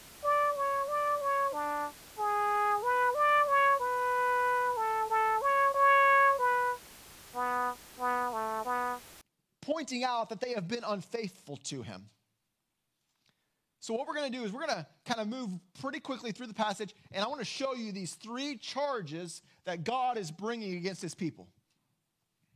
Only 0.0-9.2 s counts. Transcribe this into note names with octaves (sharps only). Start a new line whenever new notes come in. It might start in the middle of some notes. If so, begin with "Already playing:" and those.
D5
C#5
D5
C#5
D4
G#4
B4
D5
C#5
B4
A4
A4
C#5
C#5
B4
B3
B3
A3
B3